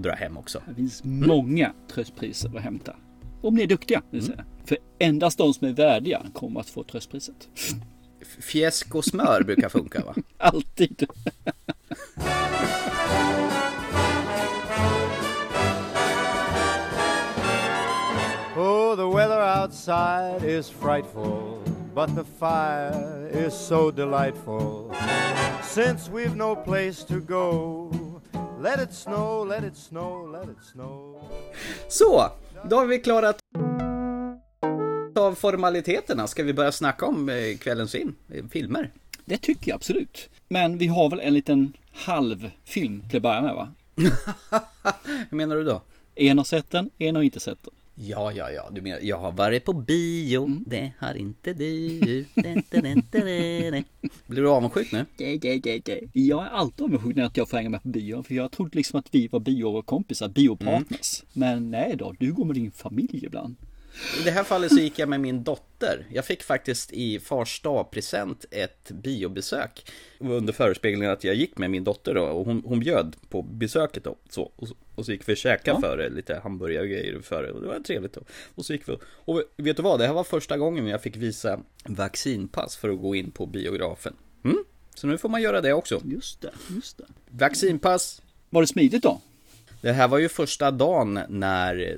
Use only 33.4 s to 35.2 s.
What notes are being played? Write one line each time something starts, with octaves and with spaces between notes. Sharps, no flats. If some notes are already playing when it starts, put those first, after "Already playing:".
D3 E3 B3
G#1 E5
D#3 C4 D#4
A4